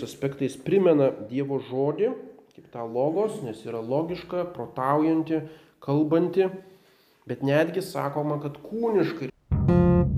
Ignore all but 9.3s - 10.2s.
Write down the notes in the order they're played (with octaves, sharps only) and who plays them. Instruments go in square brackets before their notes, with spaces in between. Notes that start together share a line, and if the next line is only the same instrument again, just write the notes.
[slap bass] F1 C#2 F#2
[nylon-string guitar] F3